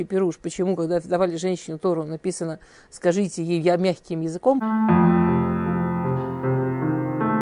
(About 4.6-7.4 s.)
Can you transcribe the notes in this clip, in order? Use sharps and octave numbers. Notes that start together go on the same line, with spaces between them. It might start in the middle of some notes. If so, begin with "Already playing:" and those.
Already playing: A3
F2
C3
F3
C3
C3
D#3
A3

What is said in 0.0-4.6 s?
пируш. Почему, когда давали женщине Тору, написано, скажите ей я мягким языком,